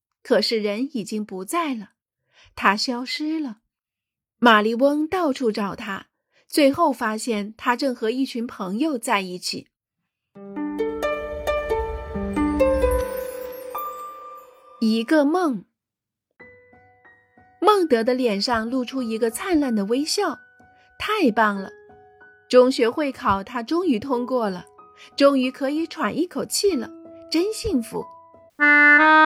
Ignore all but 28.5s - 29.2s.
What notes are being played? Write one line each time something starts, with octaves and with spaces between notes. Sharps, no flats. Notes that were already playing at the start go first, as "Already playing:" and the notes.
D4
D#4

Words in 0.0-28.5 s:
可是人已经不在了，他消失了。玛丽翁到处找他，最后发现他正和一群朋友在一起。一个梦，孟德的脸上露出一个灿烂的微笑。太棒了！中学会考他终于通过了，终于可以喘一口气了，真幸福。